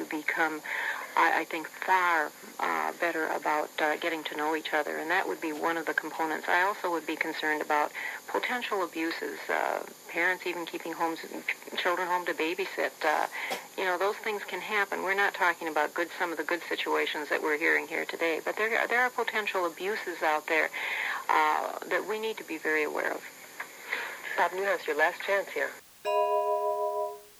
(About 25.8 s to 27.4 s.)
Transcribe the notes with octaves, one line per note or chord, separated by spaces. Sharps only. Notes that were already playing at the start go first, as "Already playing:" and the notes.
G#4 D#5 F5 B5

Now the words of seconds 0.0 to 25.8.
become, I, I think, far uh, better about uh, getting to know each other. And that would be one of the components. I also would be concerned about potential abuses, uh, parents even keeping homes, children home to babysit. Uh, you know, those things can happen. We're not talking about good, some of the good situations that we're hearing here today, but there, there are potential abuses out there uh, that we need to be very aware of. Bob Newhouse, your last chance here.